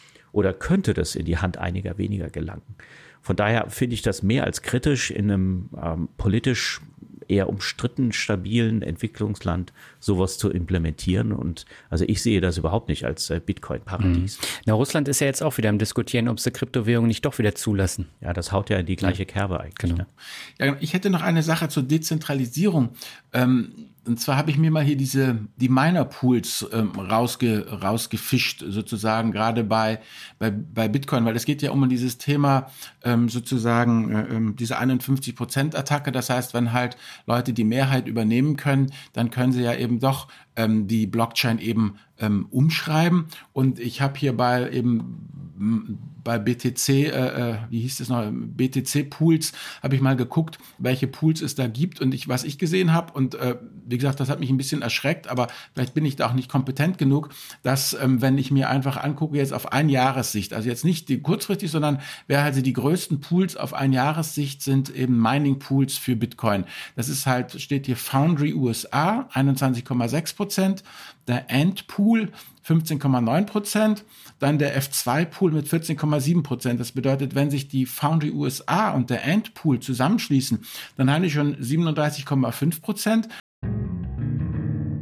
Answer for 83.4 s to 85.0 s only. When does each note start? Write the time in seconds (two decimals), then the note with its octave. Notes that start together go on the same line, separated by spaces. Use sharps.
83.63 C2 A2 F#3 G#3
83.84 F2
84.03 C2
84.18 A#2 D3
84.38 D#1 F2 D#3
84.53 F#2 A2 D3 D#3